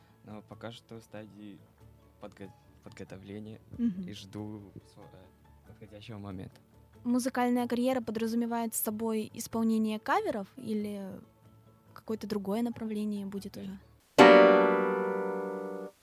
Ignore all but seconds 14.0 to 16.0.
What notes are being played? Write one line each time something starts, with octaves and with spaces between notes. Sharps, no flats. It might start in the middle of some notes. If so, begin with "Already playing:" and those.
F#3 G3 A#3 B3 D4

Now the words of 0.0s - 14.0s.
но пока что в стадии подго- подготовления mm-hmm. и жду подходящего момента музыкальная карьера подразумевает с собой исполнение каверов или какое-то другое направление будет уже?